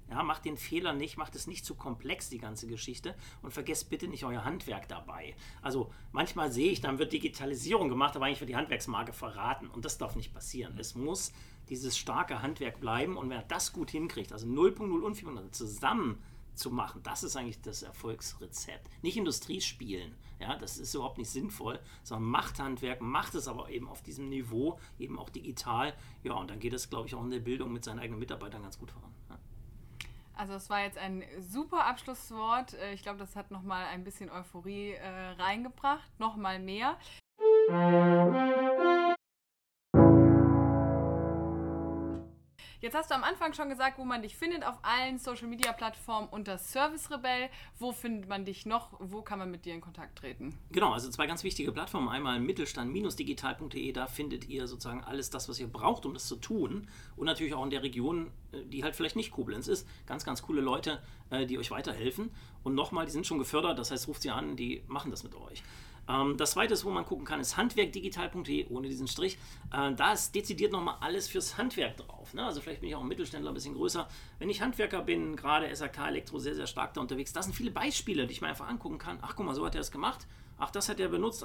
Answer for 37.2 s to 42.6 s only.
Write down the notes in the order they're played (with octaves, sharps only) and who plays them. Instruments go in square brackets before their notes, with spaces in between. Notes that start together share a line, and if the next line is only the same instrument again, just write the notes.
[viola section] A4
F3
C4
F4
[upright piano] E2 A2 C#3 E3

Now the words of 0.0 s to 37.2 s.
ja, macht den Fehler nicht, macht es nicht zu komplex, die ganze Geschichte. Und vergesst bitte nicht euer Handwerk dabei. Also manchmal sehe ich, dann wird Digitalisierung gemacht, aber eigentlich wird die Handwerksmarke verraten. Und das darf nicht passieren. Es muss dieses starke Handwerk bleiben. Und wer das gut hinkriegt, also 0.0 und 400 zusammen zu machen, das ist eigentlich das Erfolgsrezept. Nicht Industrie spielen, ja, das ist überhaupt nicht sinnvoll, sondern macht Handwerk, macht es aber eben auf diesem Niveau, eben auch digital. Ja, und dann geht es, glaube ich, auch in der Bildung mit seinen eigenen Mitarbeitern ganz gut voran. Ja. Also es war jetzt ein super Abschlusswort. Äh, ich glaube, das hat nochmal ein bisschen Euphorie äh, reingebracht, nochmal mehr.